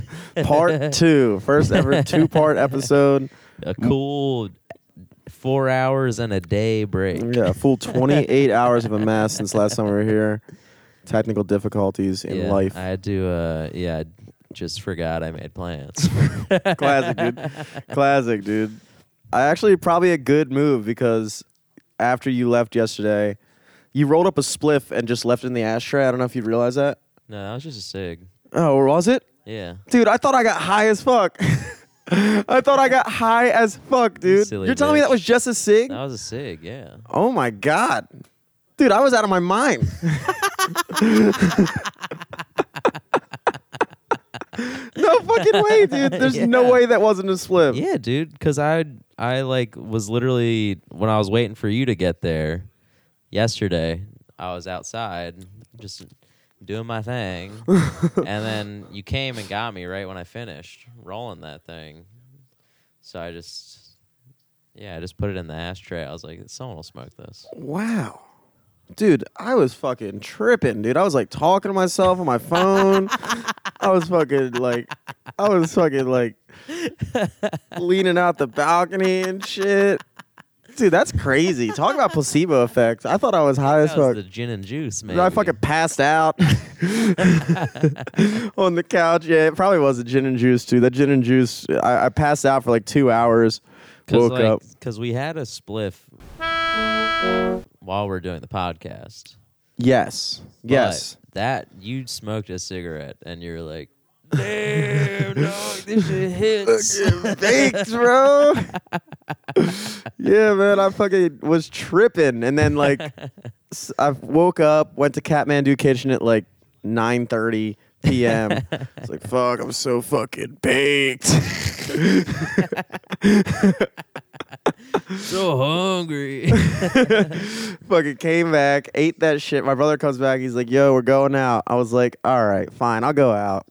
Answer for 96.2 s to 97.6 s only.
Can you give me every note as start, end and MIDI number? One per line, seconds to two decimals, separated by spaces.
96.41 97.53 64
96.75 97.03 57
97.22 97.54 54
97.22 97.54 58